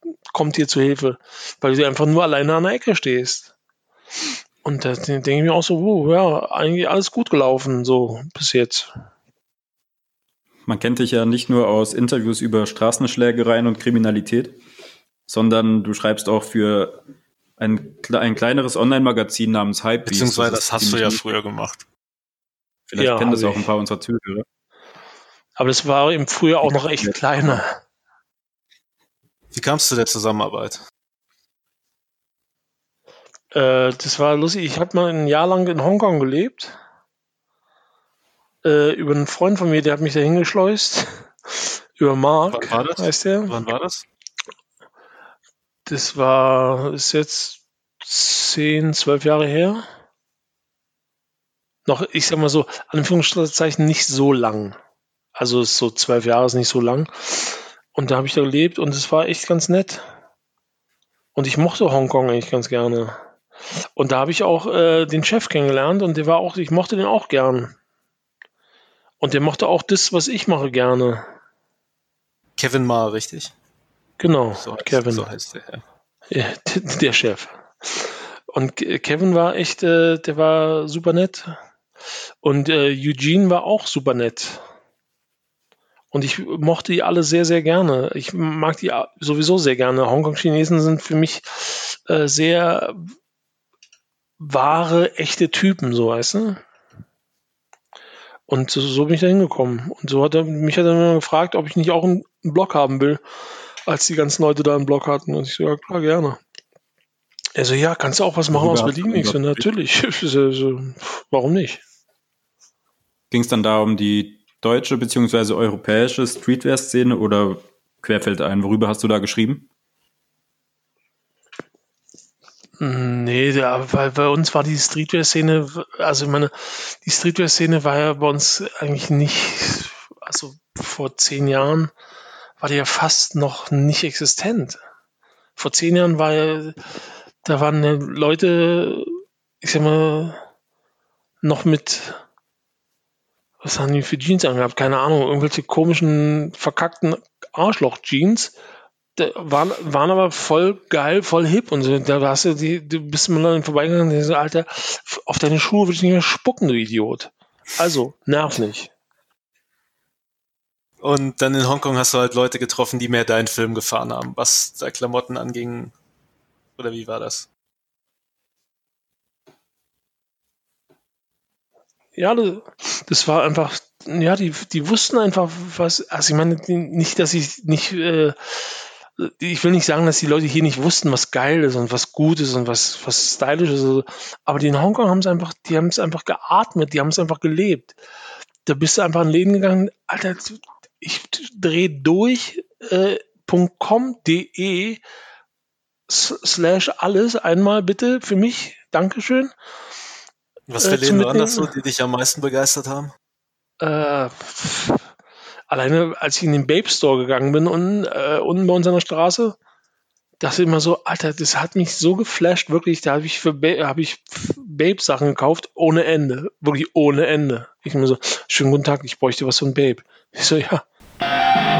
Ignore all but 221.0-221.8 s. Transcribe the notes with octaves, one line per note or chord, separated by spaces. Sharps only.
C3 F5
G5
D#3 G#3 F5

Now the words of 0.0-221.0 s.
kommt dir zu Hilfe, weil du einfach nur alleine an der Ecke stehst. Und da denke ich mir auch so, oh, ja, eigentlich alles gut gelaufen, so bis jetzt. Man kennt dich ja nicht nur aus Interviews über Straßenschlägereien und Kriminalität, sondern du schreibst auch für ein, ein kleineres Online-Magazin namens Hype. Beziehungsweise das, das hast du ja früher gemacht. Vielleicht ja, kennen das auch ein paar unserer Zuhörer. Aber das war im Frühjahr auch noch echt kleiner. Wie kamst du der Zusammenarbeit? Äh, das war lustig. Ich habe mal ein Jahr lang in Hongkong gelebt äh, über einen Freund von mir, der hat mich da hingeschleust. über Mark, Wann war das? heißt der. Wann war das? Das war, ist jetzt zehn, zwölf Jahre her. Noch, ich sag mal so, Anführungszeichen nicht so lang. Also so zwölf Jahre ist nicht so lang. Und da habe ich da gelebt und es war echt ganz nett. Und ich mochte Hongkong eigentlich ganz gerne. Und da habe ich auch äh, den Chef kennengelernt und der war auch, ich mochte den auch gern. Und der mochte auch das, was ich mache, gerne. Kevin Ma, richtig? Genau, so heißt, Kevin. So heißt der, ja. ja. Der Chef. Und Kevin war echt, äh, der war super nett. Und äh, Eugene war auch super nett. Und ich mochte die alle sehr, sehr gerne. Ich mag die sowieso sehr gerne. Hongkong-Chinesen sind für mich äh, sehr wahre, echte Typen, so weißt du. Und so, so bin ich da hingekommen. Und so hat er mich hat er immer gefragt, ob ich nicht auch einen, einen Blog haben will, als die ganzen Leute da einen Blog hatten. Und ich so, ja klar, gerne. Er so, ja, kannst du auch was machen aus Berlin? Ich so, natürlich. Warum nicht? Ging es dann da um die deutsche bzw. europäische Streetwear-Szene oder querfällt ein? Worüber hast du da geschrieben? Nee, ja, weil bei uns war die Streetwear-Szene, also ich meine, die Streetwear-Szene war ja bei uns eigentlich nicht, also vor zehn Jahren war die ja fast noch nicht existent. Vor zehn Jahren war ja, da waren ja Leute, ich sag mal, noch mit was haben die für Jeans angehabt? Keine Ahnung, irgendwelche komischen, verkackten Arschloch-Jeans. Waren, waren aber voll geil, voll hip und so. Da hast du die, du bist mal an vorbeigegangen und so, Alter, auf deine Schuhe will ich nicht mehr spucken, du Idiot. Also, nerv nicht. Und dann in Hongkong hast du halt Leute getroffen, die mehr deinen Film gefahren haben, was da Klamotten anging. Oder wie war das? ja, das war einfach, ja, die, die wussten einfach, was, also ich meine, nicht, dass ich nicht, äh, ich will nicht sagen, dass die Leute hier nicht wussten, was geil ist und was gut ist und was, was stylisch ist, aber die in Hongkong haben es einfach, die haben es einfach geatmet, die haben es einfach gelebt. Da bist du einfach in Läden gegangen, Alter, ich drehe durch, äh, .com.de slash alles einmal bitte für mich, Dankeschön. Was für äh, Läden waren das so, die dich am meisten begeistert haben? Äh, alleine, als ich in den Babe Store gegangen bin und äh, unten bei uns an der Straße, dachte ich immer so, Alter, das hat mich so geflasht, wirklich, da habe ich für ba hab ich Babe-Sachen gekauft, ohne Ende, wirklich ohne Ende. Ich immer so, schönen guten Tag, ich bräuchte was von Babe. Ich so, ja,